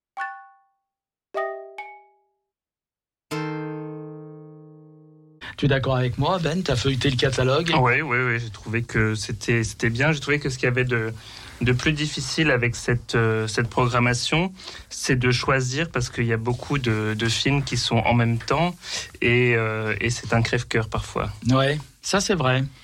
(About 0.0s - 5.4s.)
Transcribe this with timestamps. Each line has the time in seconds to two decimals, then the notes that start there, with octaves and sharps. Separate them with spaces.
0.17 G5 C#6 F#6 A6
1.34 G4 D#5 E5 G5 D#6 A#6
1.78 G#5 C#7
3.31 D#3 A4 C5